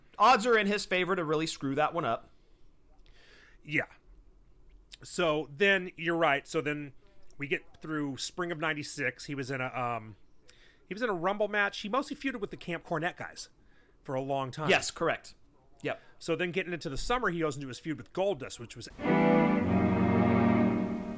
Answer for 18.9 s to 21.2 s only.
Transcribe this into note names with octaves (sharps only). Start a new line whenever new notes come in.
E3 G3 A3 B3 D4
F#2 A#2 G3 A#3 D#4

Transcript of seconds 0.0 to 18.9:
odds are in his favor to really screw that one up. Yeah. So then you're right. So then we get through spring of '96. He was in a um, he was in a Rumble match. He mostly feuded with the Camp Cornette guys for a long time. Yes, correct. Yep. So then getting into the summer, he goes into his feud with Goldust, which was